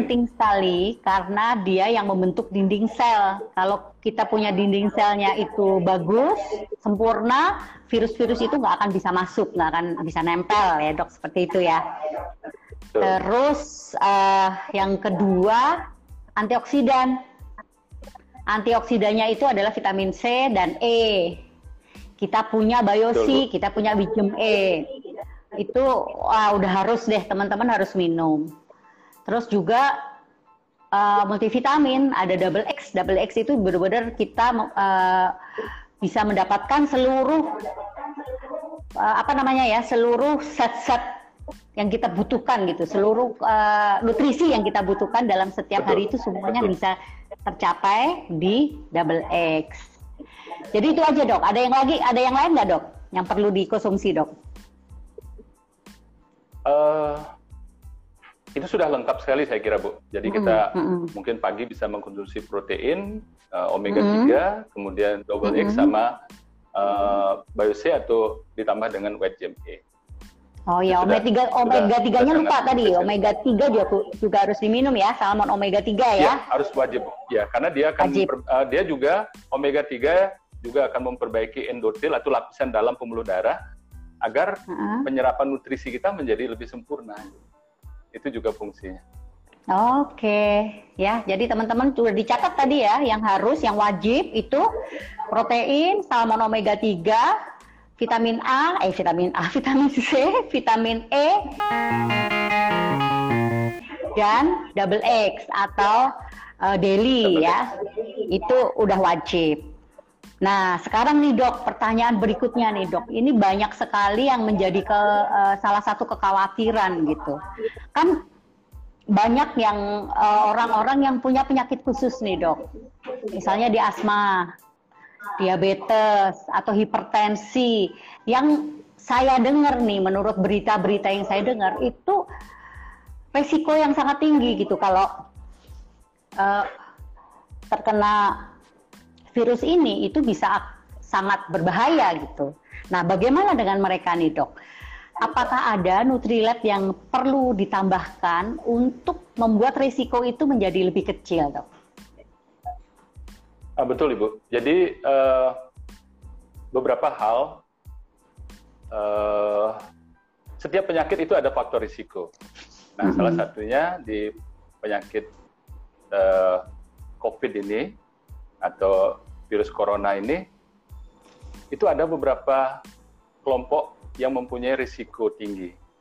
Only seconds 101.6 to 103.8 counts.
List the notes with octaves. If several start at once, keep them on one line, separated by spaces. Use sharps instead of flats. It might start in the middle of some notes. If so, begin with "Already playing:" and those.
Already playing: G#4
A#3
A#2
G#3 F4
G#3 F4
G#3 G#4
F3 A#4
C#3
G#4
C#3
A#2 F4
A#2